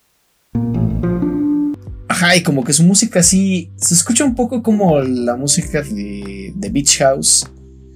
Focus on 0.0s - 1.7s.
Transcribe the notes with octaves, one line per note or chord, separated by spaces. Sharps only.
A#2
A1
A#1
F3
D4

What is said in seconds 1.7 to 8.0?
ajá, y como que su música así. Se escucha un poco como la música de, de Beach House.